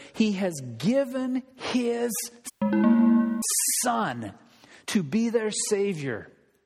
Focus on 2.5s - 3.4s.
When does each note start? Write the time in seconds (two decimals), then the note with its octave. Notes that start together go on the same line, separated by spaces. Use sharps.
2.62 G#3
2.73 E4
2.84 A#3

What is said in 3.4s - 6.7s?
son to be their Savior